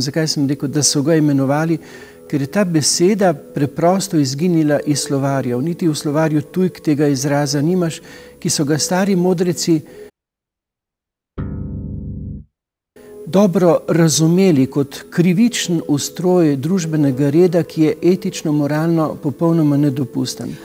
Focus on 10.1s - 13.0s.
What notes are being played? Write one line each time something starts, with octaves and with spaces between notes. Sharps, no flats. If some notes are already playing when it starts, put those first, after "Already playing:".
G#1 D2 G2 C3